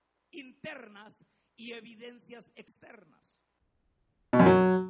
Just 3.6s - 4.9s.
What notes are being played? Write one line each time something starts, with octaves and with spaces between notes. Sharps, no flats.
B2
F#2
F#3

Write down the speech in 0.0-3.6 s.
internas y evidencias externas.